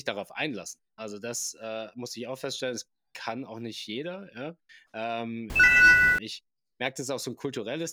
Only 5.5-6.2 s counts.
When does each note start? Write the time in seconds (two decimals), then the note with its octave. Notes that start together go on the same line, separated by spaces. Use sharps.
5.56 E7
5.59 F#6
5.63 B6